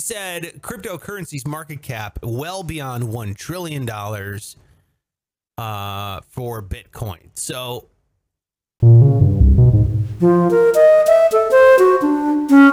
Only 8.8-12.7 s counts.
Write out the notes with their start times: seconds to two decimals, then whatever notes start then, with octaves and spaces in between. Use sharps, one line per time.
8.82 A#2
9.01 C#3
9.21 G2
9.40 C2
9.58 B2
9.73 G#2
10.21 F3
10.51 A#4
10.75 D#5
11.07 E5
11.32 A4
11.51 C5
11.79 F#4
12.02 D4
12.49 C#4